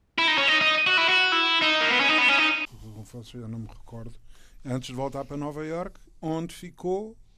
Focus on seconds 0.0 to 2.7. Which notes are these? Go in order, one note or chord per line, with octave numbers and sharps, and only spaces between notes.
E4
D#4
C#4
D#4
D#4
F#4
E4
F#4
E4
D#4
A#3
B3
C#4
D#4
B3
C#4
D#4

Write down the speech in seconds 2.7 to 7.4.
confesso, já não me recordo, antes de voltar para Nova York, onde ficou